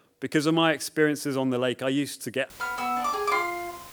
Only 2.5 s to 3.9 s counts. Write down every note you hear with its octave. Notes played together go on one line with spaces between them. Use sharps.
B3 F6
B3 E6
D4
D6
G#4
D6
F4 C6